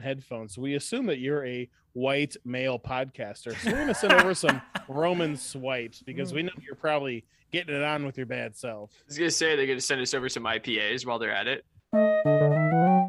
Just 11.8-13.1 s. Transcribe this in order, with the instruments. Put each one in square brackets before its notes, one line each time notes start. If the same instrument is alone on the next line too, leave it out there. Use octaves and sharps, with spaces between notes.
[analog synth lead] A3 [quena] D#5
[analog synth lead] D3 [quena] D#5
[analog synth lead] D3
[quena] D#5
[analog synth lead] D#3 [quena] E5
[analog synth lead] E3 [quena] F#5
[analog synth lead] F3
[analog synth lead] F#3 [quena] G5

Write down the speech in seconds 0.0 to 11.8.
headphones. We assume that you're a white male podcaster. So we're gonna send over some Roman swipes because we know you're probably getting it on with your bad self. I was gonna say they're gonna send us over some IPAs while they're at it,